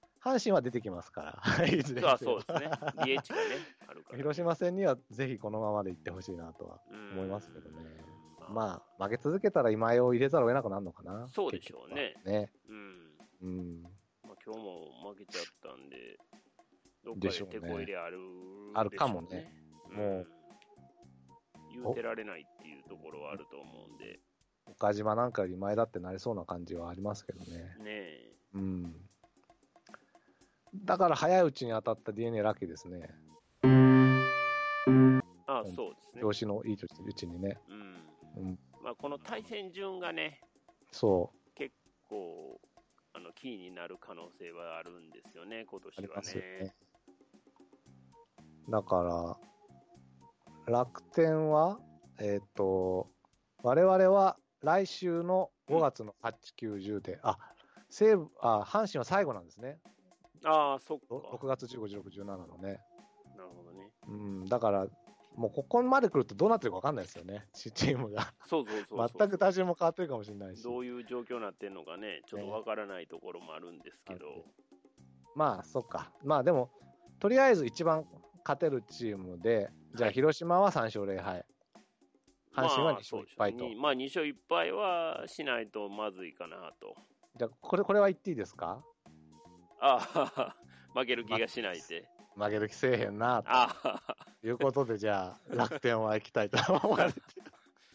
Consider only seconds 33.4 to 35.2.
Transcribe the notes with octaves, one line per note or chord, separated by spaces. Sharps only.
C3 D5
C3 D5